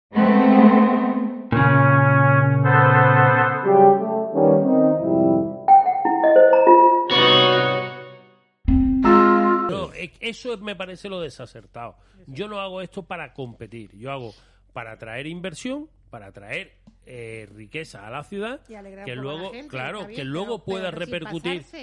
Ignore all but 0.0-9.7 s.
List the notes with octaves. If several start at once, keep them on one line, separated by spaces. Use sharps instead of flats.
G#3 A3 B3 C4
A#2 C#3 C#4
B3 A4 C5
C#3 F#3 G3 G4
A3
D#3 G3 B3 C#4
D#3 C4 D#4
G#1 F2 C3 G3 E4
G5
F#5
E4
D#5
C5
A#5
F4
C3 G3 B3 D#4 F#4 C#5 D5 F#5
C4
G#3 F4 A#5 E6